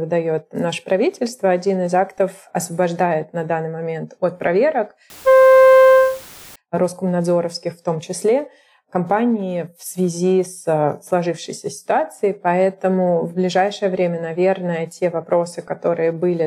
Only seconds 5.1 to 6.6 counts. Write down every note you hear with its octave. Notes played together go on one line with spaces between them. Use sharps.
C5